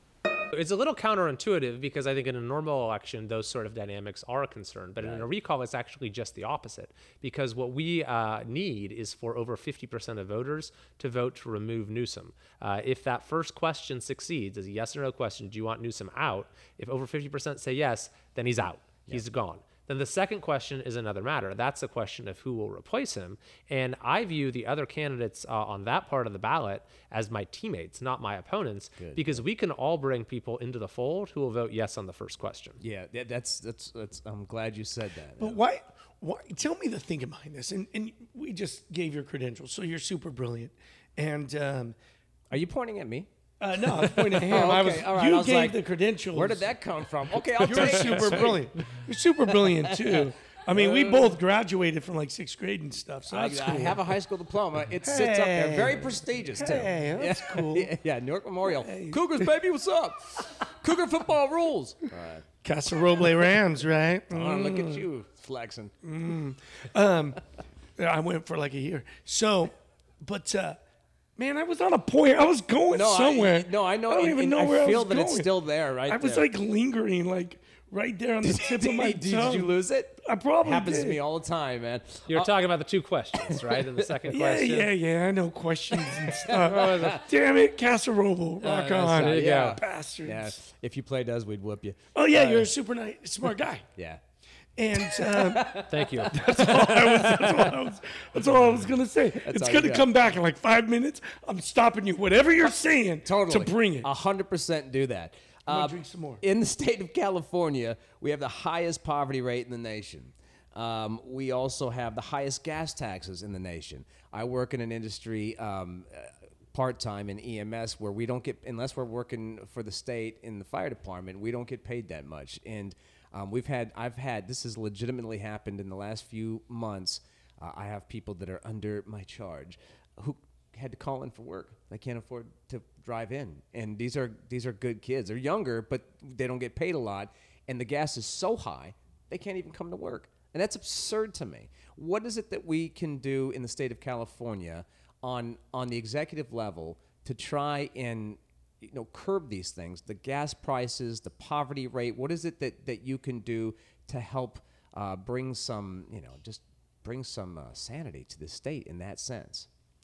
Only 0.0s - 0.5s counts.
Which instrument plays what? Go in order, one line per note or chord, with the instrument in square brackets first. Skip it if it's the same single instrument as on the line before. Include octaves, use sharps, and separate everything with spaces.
[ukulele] D#5